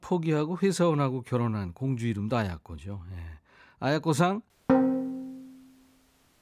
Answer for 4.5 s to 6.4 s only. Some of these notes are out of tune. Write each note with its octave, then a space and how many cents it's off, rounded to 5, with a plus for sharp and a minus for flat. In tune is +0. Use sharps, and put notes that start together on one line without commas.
C4 +0 A#4 +20